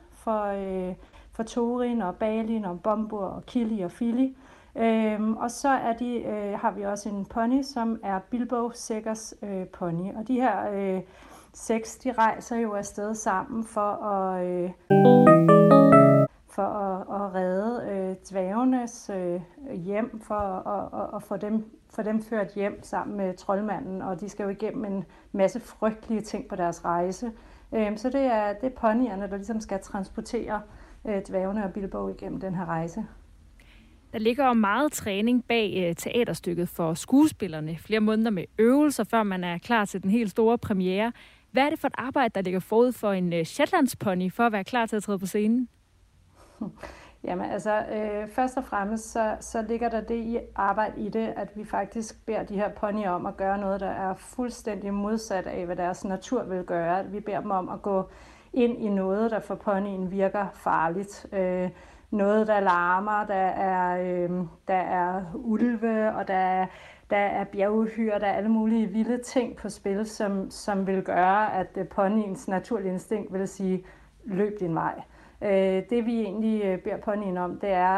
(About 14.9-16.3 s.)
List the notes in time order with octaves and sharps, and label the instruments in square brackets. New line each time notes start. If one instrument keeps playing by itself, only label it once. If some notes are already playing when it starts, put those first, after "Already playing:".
Already playing: [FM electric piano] D3 G3 D#4 G5
B3
E3 D#5
G#3 D5
C#4 D#5
C#3 E5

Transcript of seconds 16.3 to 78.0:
for at, at redde øh, dværgenes øh, hjem, for at, at, at få, dem, få dem ført hjem sammen med troldmanden. Og de skal jo igennem en masse frygtelige ting på deres rejse. Øhm, så det er, det er ponyerne, der ligesom skal transportere øh, dværgene og Bilbo igennem den her rejse. Der ligger jo meget træning bag øh, teaterstykket for skuespillerne. Flere måneder med øvelser, før man er klar til den helt store premiere. Hvad er det for et arbejde, der ligger forud for en øh, Shetlandspony for at være klar til at træde på scenen? Jamen altså, øh, først og fremmest så, så ligger der det i arbejde i det, at vi faktisk beder de her ponyer om at gøre noget, der er fuldstændig modsat af, hvad deres natur vil gøre. Vi beder dem om at gå ind i noget, der for ponyen virker farligt. Øh, noget, der larmer, der er, øh, der er ulve, og der er, der er bjerguhyre, der er alle mulige vilde ting på spil, som, som vil gøre, at øh, ponyens naturlige instinkt vil sige, løb din vej. Øh, det vi egentlig øh, beder ponyen om, det er,